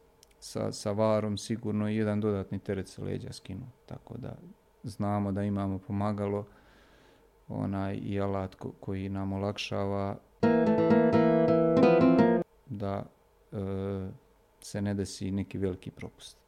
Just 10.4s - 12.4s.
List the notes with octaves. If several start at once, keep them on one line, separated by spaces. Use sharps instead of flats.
E3 A#3
A3
E3
A#3
E3 A#3
E3
C4
F3 B3
C4
A#3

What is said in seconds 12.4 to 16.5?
da e, se ne desi neki veliki propust.